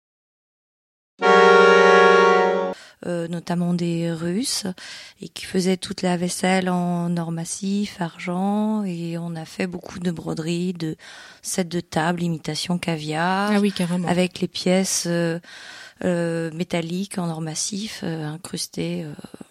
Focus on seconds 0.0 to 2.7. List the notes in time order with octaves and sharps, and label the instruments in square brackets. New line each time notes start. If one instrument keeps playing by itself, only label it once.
[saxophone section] F#3 G3 C#4 F#4 G#4 A#4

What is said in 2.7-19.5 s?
Euh, notamment des Russes, et qui faisait toute la vaisselle en or massif, argent, et on a fait beaucoup de broderies, de sets de table, imitation caviar, ah oui, carrément. avec les pièces euh, euh métalliques en or massif euh, incrustées